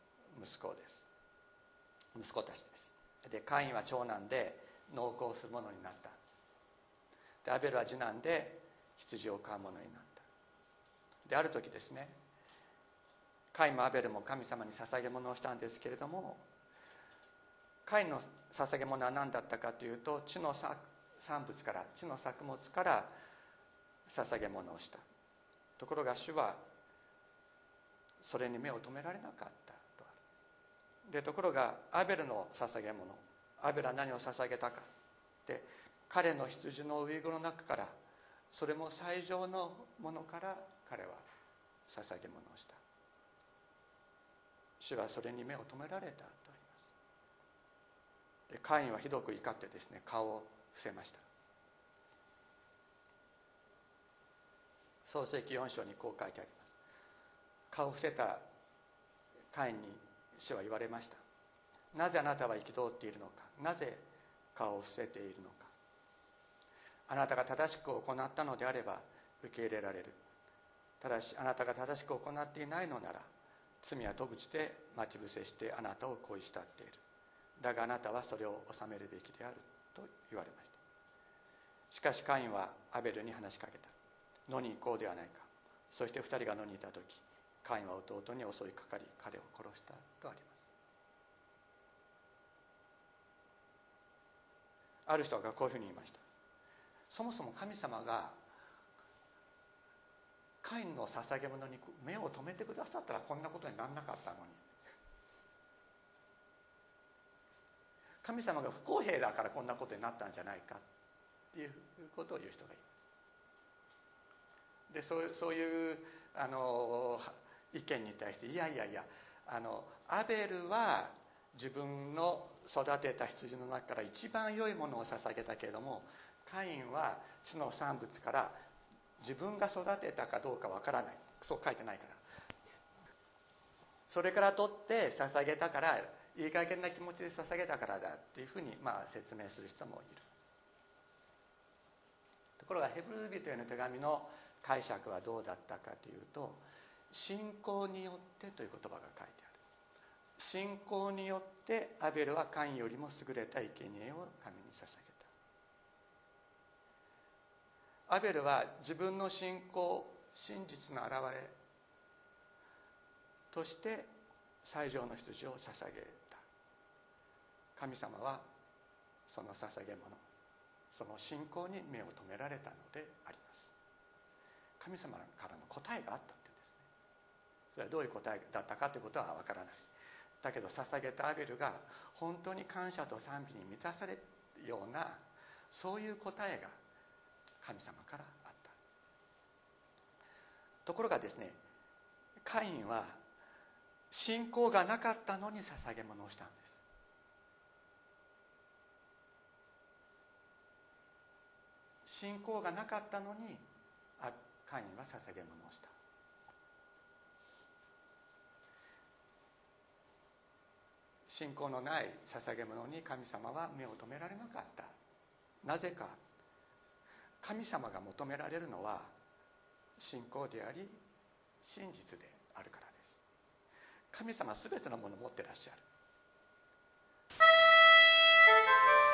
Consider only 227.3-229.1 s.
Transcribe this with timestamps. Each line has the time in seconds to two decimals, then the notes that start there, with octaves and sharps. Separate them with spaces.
227.41 E5
228.47 A4
228.67 C5
228.87 D5